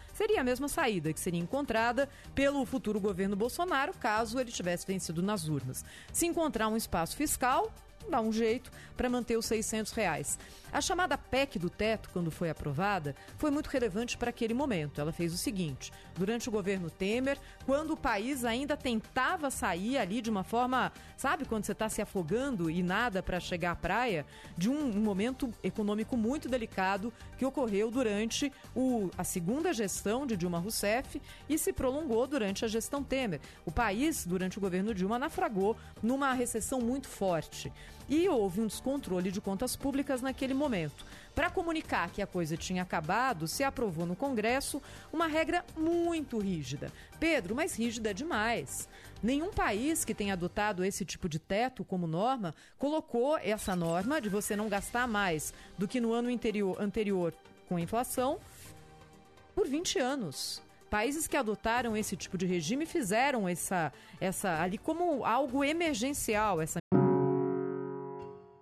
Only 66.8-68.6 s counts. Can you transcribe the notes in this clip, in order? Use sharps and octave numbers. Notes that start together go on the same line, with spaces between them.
C#3 F#3